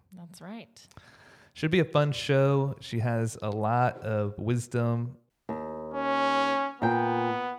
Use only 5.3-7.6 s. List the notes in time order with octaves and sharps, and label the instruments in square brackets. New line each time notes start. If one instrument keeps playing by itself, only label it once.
[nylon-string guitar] D#2
[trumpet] C#4
[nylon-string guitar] A#2 G5 [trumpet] B3